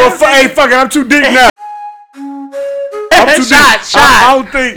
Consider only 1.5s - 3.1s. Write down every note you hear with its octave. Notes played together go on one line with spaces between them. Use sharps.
G#5
C#4
C#5
G#4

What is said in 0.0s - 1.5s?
Well, fu- hey, fuck it, I'm too deep now.